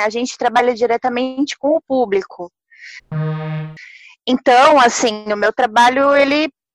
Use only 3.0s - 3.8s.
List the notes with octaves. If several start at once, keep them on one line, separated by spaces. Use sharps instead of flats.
D#3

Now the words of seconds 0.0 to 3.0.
A gente trabalha diretamente com o público.